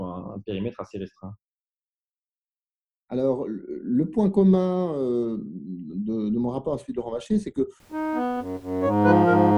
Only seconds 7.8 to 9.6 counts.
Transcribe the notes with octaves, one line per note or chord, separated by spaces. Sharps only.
D#4
B3
F#2
F#2
G#2 C#5
F3 B4
G#2 A#4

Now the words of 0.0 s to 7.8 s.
un, périmètre assez restreint. Alors, le point commun euh, de, mon rapport à celui de Laurent Vacher, c'est que